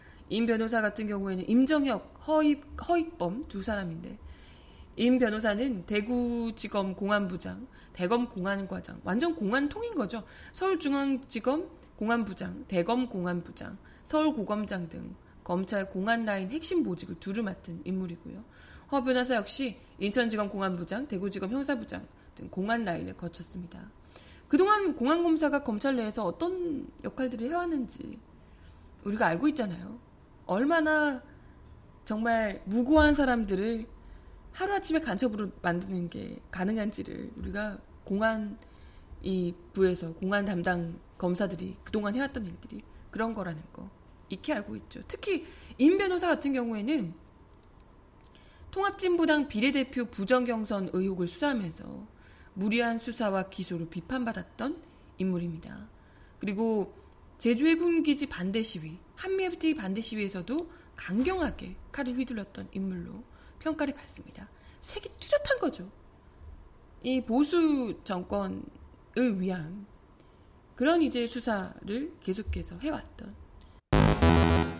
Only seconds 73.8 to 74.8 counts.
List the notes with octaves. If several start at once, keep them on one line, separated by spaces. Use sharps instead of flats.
G#1
E2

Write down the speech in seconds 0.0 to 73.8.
임 변호사 같은 경우에는 임정혁, 허익, 허익범 두 사람인데 임 변호사는 대구지검 공안부장, 대검 공안과장, 완전 공안통인 거죠. 서울중앙지검 공안부장, 대검 공안부장, 서울고검장 등 검찰 공안 라인 핵심 보직을 두루 맡은 인물이고요. 허 변호사 역시 인천지검 공안부장, 대구지검 형사부장 등 공안 라인을 거쳤습니다. 그동안 공안검사가 검찰 내에서 어떤 역할들을 해왔는지 우리가 알고 있잖아요. 얼마나 정말 무고한 사람들을 하루아침에 간첩으로 만드는 게 가능한지를 우리가 공안 이 부에서 공안 담당 검사들이 그동안 해왔던 일들이 그런 거라는 거 익히 알고 있죠. 특히 임 변호사 같은 경우에는 통합진보당 비례대표 부정경선 의혹을 수사하면서 무리한 수사와 기소로 비판받았던 인물입니다. 그리고 제주 해군기지 반대 시위, 한미 FTA 반대 시위에서도 강경하게 칼을 휘둘렀던 인물로 평가를 받습니다. 색이 뚜렷한 거죠. 이 보수 정권을 위한 그런 이제 수사를 계속해서 해왔던